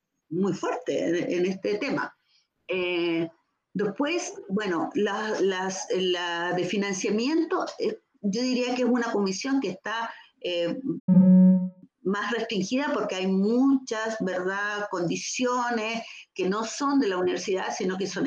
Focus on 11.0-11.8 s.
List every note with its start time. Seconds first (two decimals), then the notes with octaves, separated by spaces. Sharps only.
11.08 F#3
11.14 F3
11.19 F#3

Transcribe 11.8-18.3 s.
más restringida porque hay muchas, ¿verdad?, condiciones que no son de la universidad, sino que son